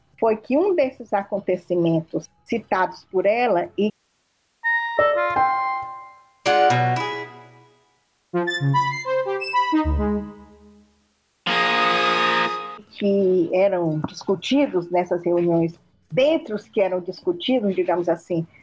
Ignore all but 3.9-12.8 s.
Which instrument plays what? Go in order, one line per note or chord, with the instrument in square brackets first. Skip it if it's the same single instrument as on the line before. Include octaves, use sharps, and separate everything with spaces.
[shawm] A#5
[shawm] A4 [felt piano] D5
[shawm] F4
[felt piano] G5 [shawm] C6
[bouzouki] G#3 D4 F4 F#5
B2 F#3
E4 G#4
[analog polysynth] F3
A6
C#3
B5
C7
C5
G4
E7
B5
D#4
D2
G#3
[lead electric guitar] F3 A#3 [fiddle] G#4 D#6